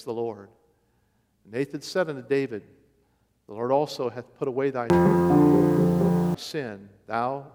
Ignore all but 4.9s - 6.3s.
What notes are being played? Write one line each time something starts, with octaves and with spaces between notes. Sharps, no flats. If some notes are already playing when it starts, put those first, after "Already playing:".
Already playing: F2 F3
F2
D3
F3
F2
F2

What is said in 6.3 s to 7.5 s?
sin, thou